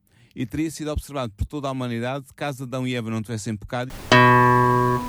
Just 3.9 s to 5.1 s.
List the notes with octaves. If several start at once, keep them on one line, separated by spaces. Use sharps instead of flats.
B2